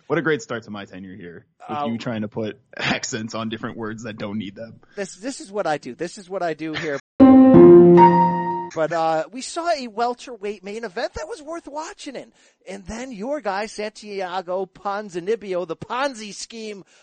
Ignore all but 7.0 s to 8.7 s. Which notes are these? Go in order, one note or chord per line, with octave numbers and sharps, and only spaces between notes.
C4
F3
A#5